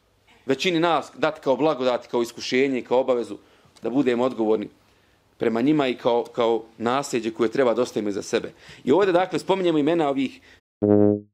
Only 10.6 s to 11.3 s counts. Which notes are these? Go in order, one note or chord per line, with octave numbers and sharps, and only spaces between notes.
G#2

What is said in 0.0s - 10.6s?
većini nas dati kao blagodati, kao iskušenje i kao obavezu da budemo odgovorni prema njima i kao, kao nasljeđe koje treba da ostavimo za sebe. I ovdje, dakle, spominjemo imena ovih